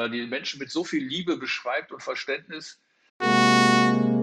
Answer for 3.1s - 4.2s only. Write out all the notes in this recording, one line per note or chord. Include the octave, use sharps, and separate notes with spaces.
C3 G#3 A#3 F#4